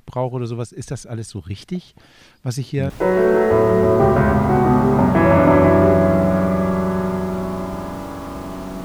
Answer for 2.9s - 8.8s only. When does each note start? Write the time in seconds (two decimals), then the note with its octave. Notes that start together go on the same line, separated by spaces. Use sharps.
3.00 F#3 B4
3.17 A3
3.34 F#3
3.50 A2
3.67 F#3
3.83 A2
4.00 C#2 G4
4.16 C#2
4.32 C#2
4.49 B2 F#4
4.65 B2
4.81 G3
4.99 F#2
5.15 E3
5.24 C#4
5.31 F#2
5.36 D4
5.47 F#2 E4
5.64 E3
5.80 G3